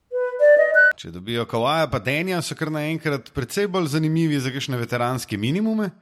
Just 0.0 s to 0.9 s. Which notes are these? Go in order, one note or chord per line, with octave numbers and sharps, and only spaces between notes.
B4
D5
D#5
F#6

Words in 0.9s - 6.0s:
Če dobijo kawaja, pa Denja, so kar naenkrat precej bolj zanimivi za kakšne veteranske minimume.